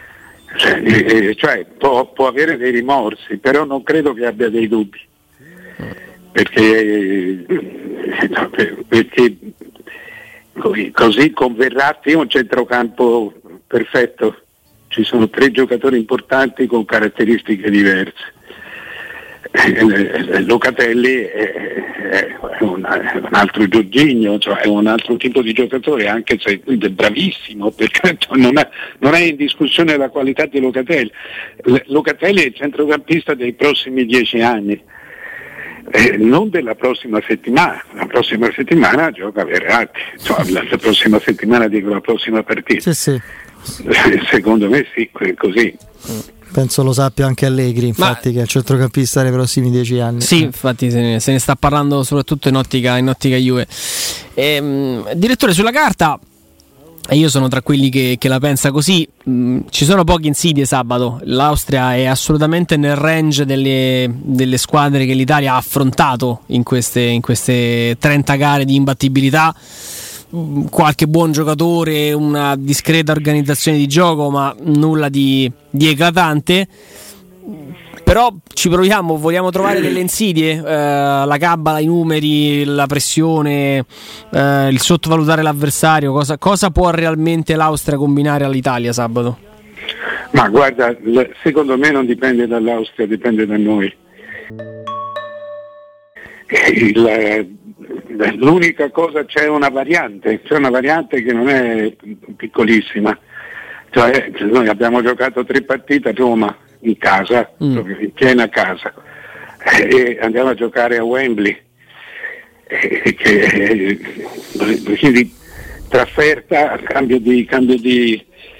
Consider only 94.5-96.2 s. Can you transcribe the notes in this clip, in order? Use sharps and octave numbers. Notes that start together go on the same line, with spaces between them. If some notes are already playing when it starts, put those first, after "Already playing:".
Already playing: A2
D5
C#6
D5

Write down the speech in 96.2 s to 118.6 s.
Il, l'unica cosa c'è una variante, c'è una variante che non è piccolissima. Cioè, noi abbiamo giocato tre partite a Roma in casa, mm. in piena casa, e andiamo a giocare a Wembley. E che, quindi trasferta, cambio di, cambio di,